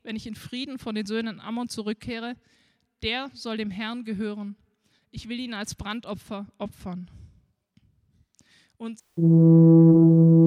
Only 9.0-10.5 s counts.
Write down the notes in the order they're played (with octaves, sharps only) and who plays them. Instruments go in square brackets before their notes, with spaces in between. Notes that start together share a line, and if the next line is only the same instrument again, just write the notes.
[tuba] E3
E3